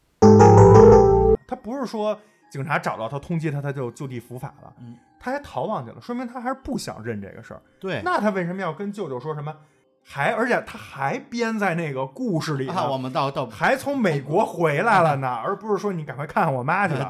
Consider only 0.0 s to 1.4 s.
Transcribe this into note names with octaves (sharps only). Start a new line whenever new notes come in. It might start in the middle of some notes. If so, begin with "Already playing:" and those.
G#2 G4 A4
F3 G#4 A#4
A1 A4 B4
G#3 G4 A4
A#1 G4 A4
A#1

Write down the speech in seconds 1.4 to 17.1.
他不是说警察找到他通缉他，他就就地伏法了，嗯，他还逃亡去了，说明他还是不想认这个事儿。对，那他为什么要跟舅舅说什么？还而且他还编在那个故事里呢，啊，我们到到还从美国回来了呢， 而不是说你赶快看看我妈去吧。